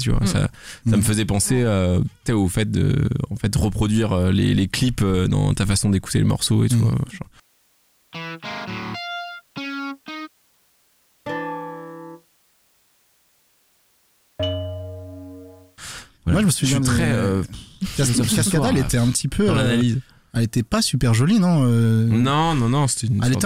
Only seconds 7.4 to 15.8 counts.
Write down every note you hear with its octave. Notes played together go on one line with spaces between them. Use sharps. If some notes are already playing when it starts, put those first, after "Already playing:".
E3
G#3 A#3
A2 F#3
F5
C#4
D#4
E3 D4
F#2 D#5 F#7